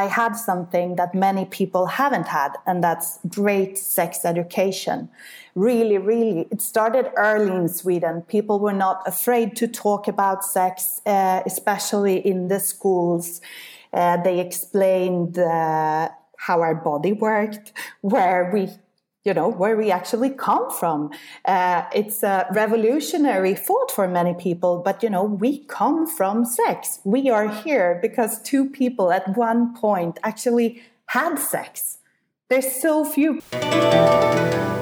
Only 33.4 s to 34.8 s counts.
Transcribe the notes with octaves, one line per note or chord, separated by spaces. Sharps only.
B2
D4
A3 E4
D4
E2 G4
B2 A4
A4
E2 B4
G2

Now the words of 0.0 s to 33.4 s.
had something that many people haven't had, and that's great sex education. Really, really, it started early in Sweden. People were not afraid to talk about sex, uh, especially in the schools. Uh, they explained uh, how our body worked, where we you know, where we actually come from. Uh, it's a revolutionary thought for many people, but you know, we come from sex. We are here because two people at one point actually had sex. There's so few